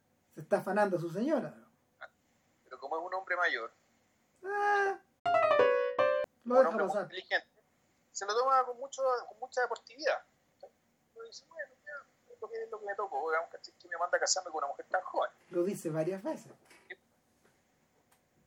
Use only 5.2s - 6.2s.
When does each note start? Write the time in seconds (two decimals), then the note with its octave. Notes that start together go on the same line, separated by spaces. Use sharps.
5.26 F5
5.34 E5
5.43 D#5
5.51 D5
5.59 B4 C#5
5.99 C5 D5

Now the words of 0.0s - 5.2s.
se está afanando a su señora. Pero como es un hombre mayor, ah,